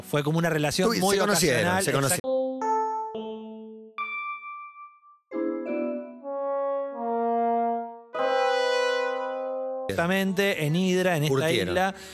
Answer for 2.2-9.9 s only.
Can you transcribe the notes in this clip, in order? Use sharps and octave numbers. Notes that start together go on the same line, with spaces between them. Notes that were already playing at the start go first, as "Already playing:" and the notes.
C4
A4
A3
D6
B3 D4 E4 G#4 C5
B3 D4 E4 F#4 D5 E5
C#4
A#3
C4 B4 D#5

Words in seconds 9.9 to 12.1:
exactamente, en Hydra, en esta Curtieron. isla.